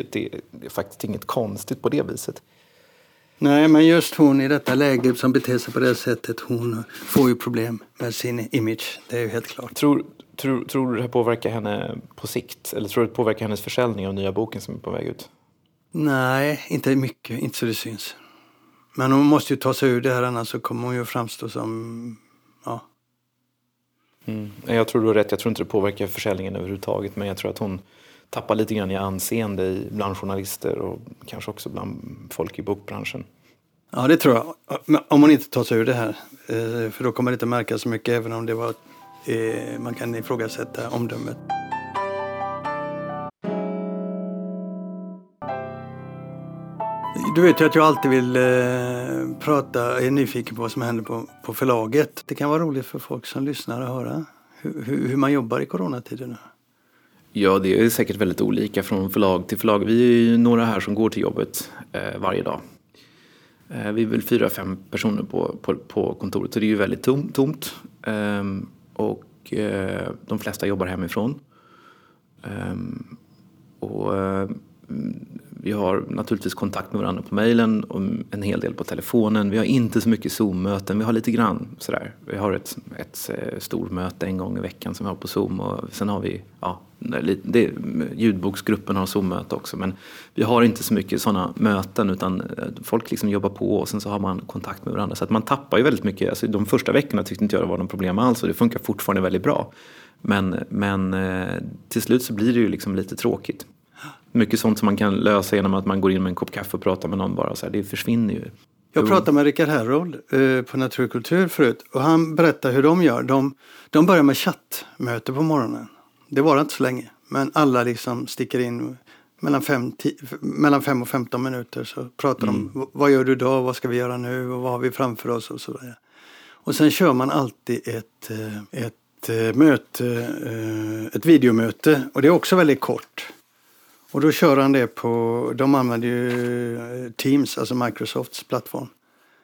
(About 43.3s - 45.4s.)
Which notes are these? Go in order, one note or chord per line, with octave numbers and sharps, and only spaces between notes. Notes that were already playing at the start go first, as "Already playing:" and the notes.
F#3 G#3 C#4 D#4 E4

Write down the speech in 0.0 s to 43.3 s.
att det är faktiskt inget konstigt på det viset. Nej, men just hon i detta läge som beter sig på det sättet, hon får ju problem med sin image. Det är ju helt klart. Tror, tror, tror du det här påverkar henne på sikt? Eller tror du det påverkar hennes försäljning av nya boken som är på väg ut? Nej, inte mycket, inte så det syns. Men hon måste ju ta sig ur det här annars så kommer hon ju framstå som, ja. Mm. Jag tror du har rätt. Jag tror inte det påverkar försäljningen överhuvudtaget. Men jag tror att hon tappar lite grann i anseende bland journalister och kanske också bland folk i bokbranschen. Ja, det tror jag. Om hon inte tar sig ur det här. Eh, För då kommer det inte märkas så mycket även om det var, eh, man kan ifrågasätta omdömet.